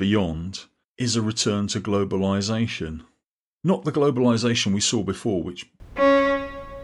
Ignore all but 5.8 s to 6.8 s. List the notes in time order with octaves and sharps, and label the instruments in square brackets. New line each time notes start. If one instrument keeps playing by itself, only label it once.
[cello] C#4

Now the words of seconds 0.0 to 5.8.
beyond is a return to globalization. Not the globalization we saw before, which